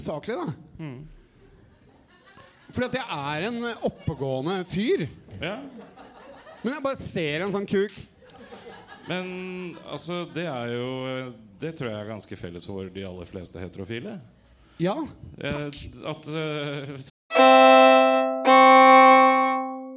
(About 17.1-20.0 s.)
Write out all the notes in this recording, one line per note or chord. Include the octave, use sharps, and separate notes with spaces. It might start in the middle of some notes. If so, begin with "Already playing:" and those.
C4 E5
C4 C#6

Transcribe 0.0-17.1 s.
usaklig, da. Fordi at jeg er en oppegående fyr. ja. Men jeg bare ser en sånn kuk. Men altså, det er jo Det tror jeg er ganske felles for de aller fleste heterofile. Ja. takk. At eh,